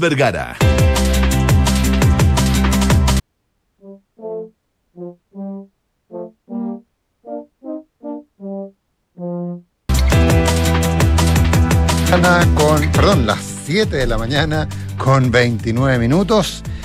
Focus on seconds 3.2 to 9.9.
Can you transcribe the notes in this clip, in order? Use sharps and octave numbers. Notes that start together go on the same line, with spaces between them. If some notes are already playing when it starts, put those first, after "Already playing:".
G3
F3 A3
F3
G3
F3 A3
G3 A#3
A#3 D4
C4 D#4
A#3 D4
G3
F3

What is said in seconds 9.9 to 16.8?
Con, perdón, las 7 de la mañana con 29 minutos.